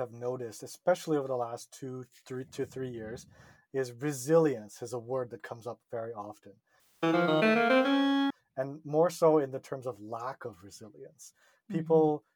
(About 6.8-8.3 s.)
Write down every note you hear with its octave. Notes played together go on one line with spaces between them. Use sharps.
E3
F3
D#3
A3
A#3
C4
C#4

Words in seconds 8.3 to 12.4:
And more so in the terms of lack of resilience. People mm-hmm.